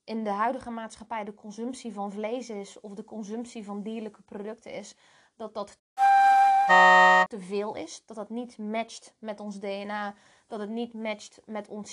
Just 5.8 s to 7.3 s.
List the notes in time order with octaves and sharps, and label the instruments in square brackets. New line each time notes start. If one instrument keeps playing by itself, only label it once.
[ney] G5
[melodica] F#3 D#5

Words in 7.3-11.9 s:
te veel is. Dat dat niet matcht met ons DNA. Dat het niet matcht met ons